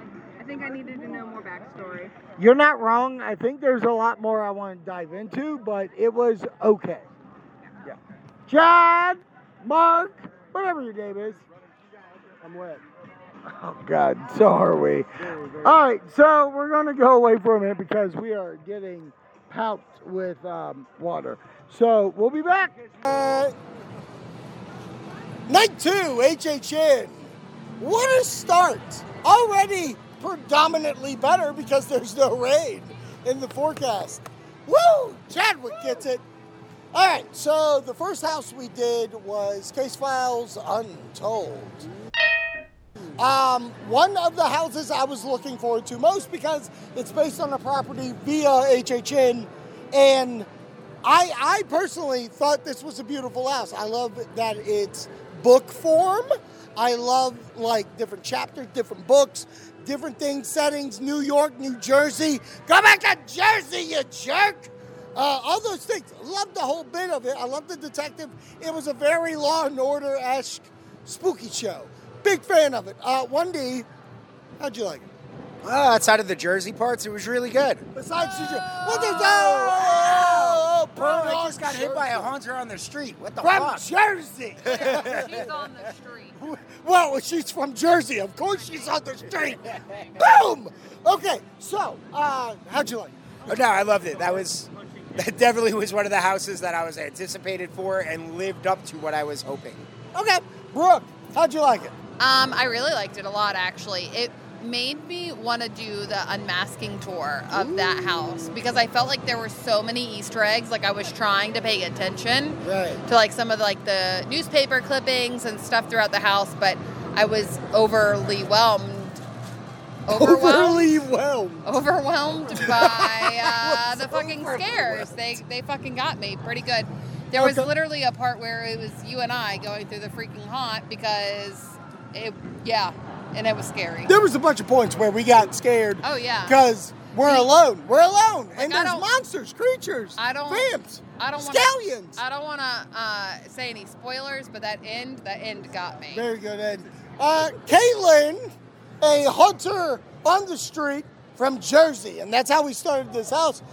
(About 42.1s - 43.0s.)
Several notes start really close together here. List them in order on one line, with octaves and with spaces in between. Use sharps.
A#5 E5 D#5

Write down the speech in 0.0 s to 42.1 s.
I think I needed to know more backstory. You're not wrong. I think there's a lot more I want to dive into, but it was okay. Yeah. Chad, Mark, whatever your name is. I'm wet. Oh God, so are we. All right, so we're gonna go away for a minute because we are getting palped with um, water. So we'll be back. Uh, night two, HHN. What a start! Already predominantly better because there's no rain in the forecast. Woo! Chadwick gets it. All right, so the first house we did was Case Files Untold.